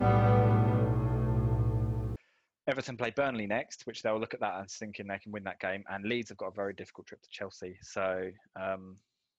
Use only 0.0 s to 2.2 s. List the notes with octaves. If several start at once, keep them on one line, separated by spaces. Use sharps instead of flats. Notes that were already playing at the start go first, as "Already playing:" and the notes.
Already playing: B1 A2 G3 B3